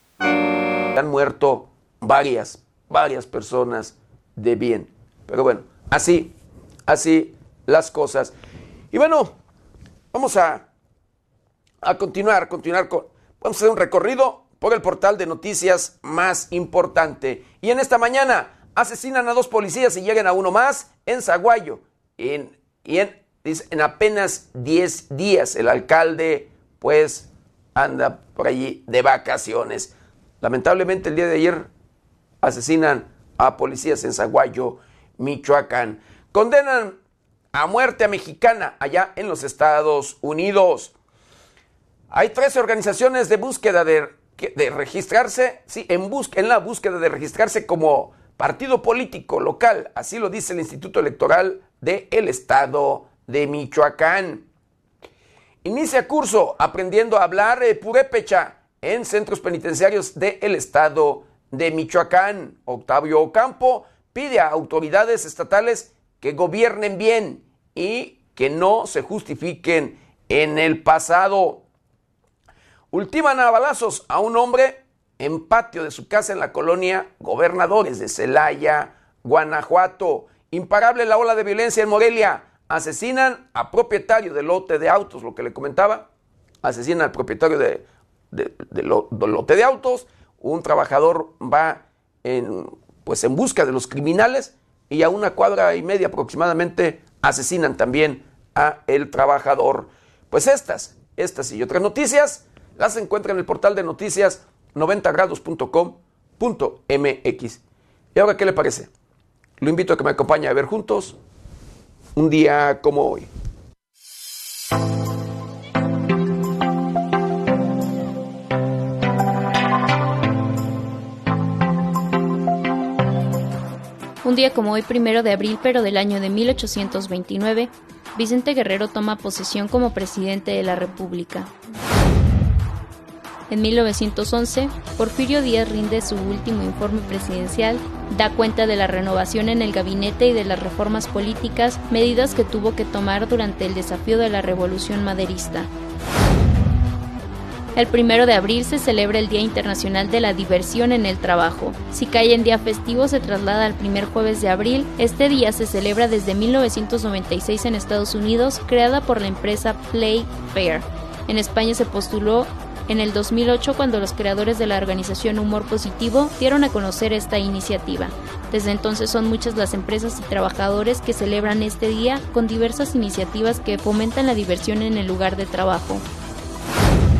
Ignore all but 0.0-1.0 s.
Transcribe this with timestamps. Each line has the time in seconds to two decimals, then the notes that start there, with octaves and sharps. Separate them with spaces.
0.21 G2 F#3 A#3 D4 F#5